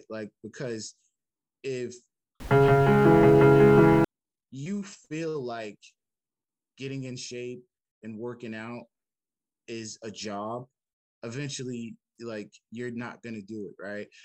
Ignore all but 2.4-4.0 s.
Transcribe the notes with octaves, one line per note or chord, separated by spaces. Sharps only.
C#3
C#3
G#3
E3
C#3
C#3
G#3
E3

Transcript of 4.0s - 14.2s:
you feel like getting in shape and working out is a job, eventually like you're not going to do it right?